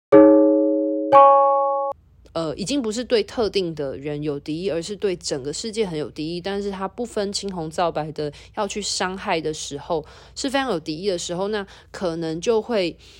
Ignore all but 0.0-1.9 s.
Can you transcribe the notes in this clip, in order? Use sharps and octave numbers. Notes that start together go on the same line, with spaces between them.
D#4 G#4 C#5
C#5 G#5 C#6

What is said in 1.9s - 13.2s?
呃，已经不是对特定的人有敌意，而是对整个世界很有敌意。但是他不分青红皂白的要去伤害的时候，是非常有敌意的时候，那可能就会。